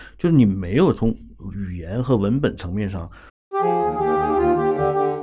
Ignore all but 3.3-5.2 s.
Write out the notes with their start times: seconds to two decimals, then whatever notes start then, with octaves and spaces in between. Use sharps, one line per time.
3.54 G4
3.62 F3 G#4
3.81 D#2
3.94 G#4
3.99 D#2 G4
4.18 D#2 G#4
4.30 G4
4.38 D#2 F4
4.57 D#2 G4
4.75 D3 G4
4.95 D3 G4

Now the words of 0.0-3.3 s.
就是你没有从语言和文本层面上